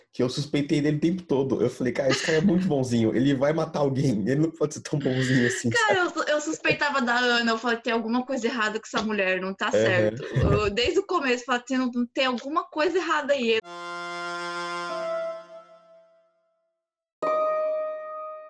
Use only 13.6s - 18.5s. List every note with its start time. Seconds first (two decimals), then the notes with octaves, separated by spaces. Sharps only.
13.65 F3 F5
14.89 E5
17.22 D#5 D6